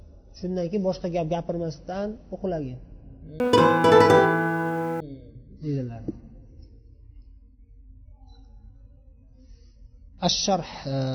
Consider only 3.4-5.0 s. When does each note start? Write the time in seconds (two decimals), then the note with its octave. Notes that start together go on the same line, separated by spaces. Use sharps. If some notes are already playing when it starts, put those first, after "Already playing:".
Already playing: B3
3.53 B4
3.58 E3 C5
3.84 E4 B4
3.92 A4
4.00 B4
4.10 E3 G4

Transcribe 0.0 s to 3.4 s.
shundan keyin boshqa gap gapirmasdan uxlagin